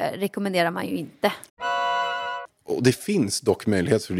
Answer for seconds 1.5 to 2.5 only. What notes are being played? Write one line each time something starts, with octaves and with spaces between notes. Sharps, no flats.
B4 C#5 F5 B5 E6 F#6